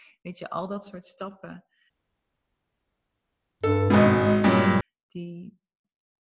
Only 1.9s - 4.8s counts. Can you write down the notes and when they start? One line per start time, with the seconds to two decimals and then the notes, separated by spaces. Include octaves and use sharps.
3.63 G2 A4
3.90 G#1 B2 G#3
4.44 G2 A#2 F#3